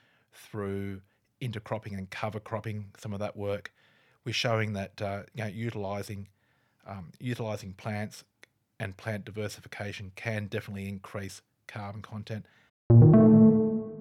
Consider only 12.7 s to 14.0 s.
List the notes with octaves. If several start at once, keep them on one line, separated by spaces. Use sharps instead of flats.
A#2
D#3
A3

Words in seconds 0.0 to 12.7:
through intercropping and cover cropping, some of that work, we're showing that uh, you know, utilizing um, utilizing plants and plant diversification can definitely increase carbon content.